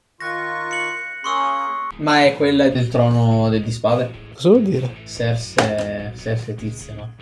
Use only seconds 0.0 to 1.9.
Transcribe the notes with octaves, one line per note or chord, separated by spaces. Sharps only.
D#3 F4 C#6 F#6 A#6
C#7 F#7
A#3 C#4 G#4 C6 C#6 E6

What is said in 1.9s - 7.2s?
Ma è quella del trono del di spade? Cosa vuol dire? Serse, Serse Tizia, no?